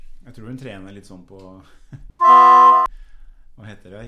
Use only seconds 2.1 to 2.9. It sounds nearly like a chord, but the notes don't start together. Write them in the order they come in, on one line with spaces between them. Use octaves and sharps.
F4 E5 B3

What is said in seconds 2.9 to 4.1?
Hva heter det?